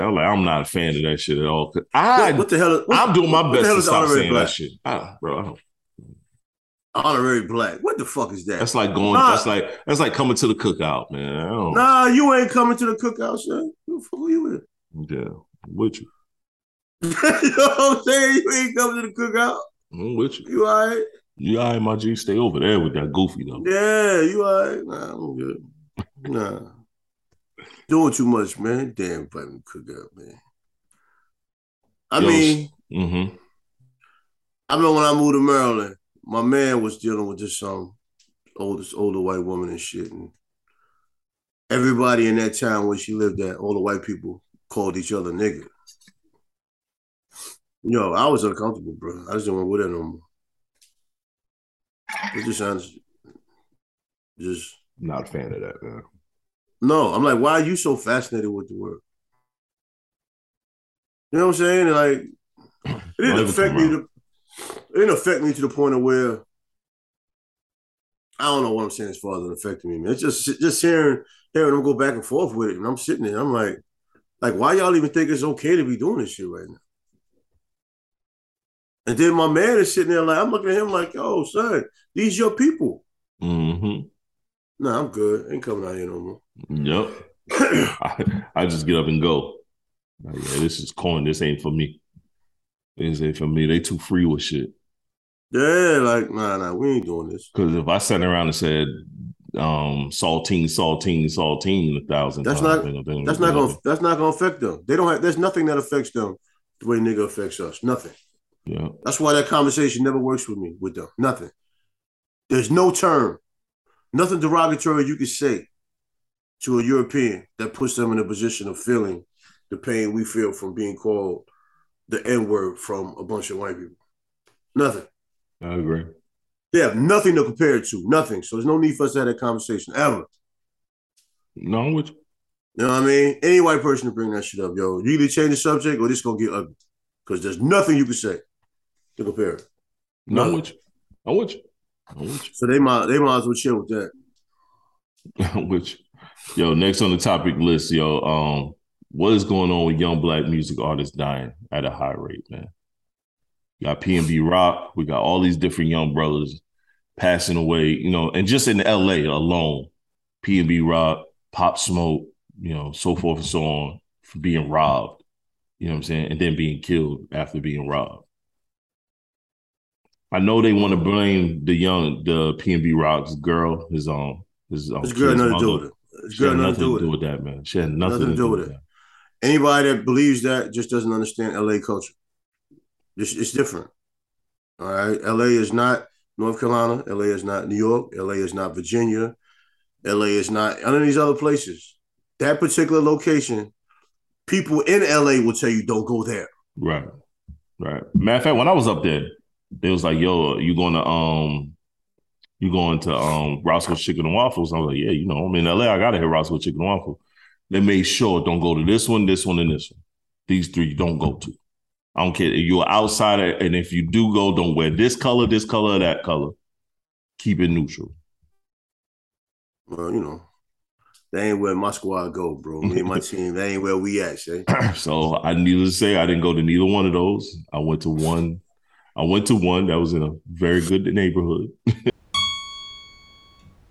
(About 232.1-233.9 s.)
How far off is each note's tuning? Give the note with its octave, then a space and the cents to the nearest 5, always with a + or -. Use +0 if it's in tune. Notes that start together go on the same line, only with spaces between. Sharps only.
C#6 +5